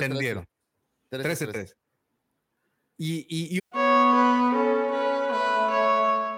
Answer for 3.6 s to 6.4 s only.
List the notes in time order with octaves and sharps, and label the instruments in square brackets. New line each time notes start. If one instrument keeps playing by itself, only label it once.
[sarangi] B3 [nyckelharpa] C#5
[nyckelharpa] B4
[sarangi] C#4 [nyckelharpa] A4
[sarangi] C#4 [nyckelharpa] B4
[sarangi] A3 [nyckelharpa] B4
[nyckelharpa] C#5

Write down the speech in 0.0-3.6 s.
entendieron. 13. 13-3. Y, y- y